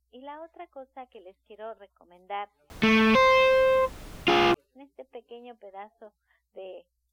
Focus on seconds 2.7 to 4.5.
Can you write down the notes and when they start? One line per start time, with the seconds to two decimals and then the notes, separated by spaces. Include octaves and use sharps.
2.83 A3
3.15 C5
4.28 F4 G#4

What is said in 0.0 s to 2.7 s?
Y la otra cosa que les quiero recomendar